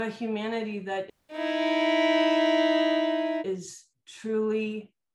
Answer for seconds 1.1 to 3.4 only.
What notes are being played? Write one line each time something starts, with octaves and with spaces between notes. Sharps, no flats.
D#4 E4